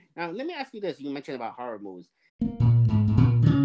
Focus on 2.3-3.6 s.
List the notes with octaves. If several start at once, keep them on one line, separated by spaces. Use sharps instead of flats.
A#3
A#2
G#2
G#2
A#2
D#3
C#3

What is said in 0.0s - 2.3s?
Now, let me ask you this. You mentioned about horror movies.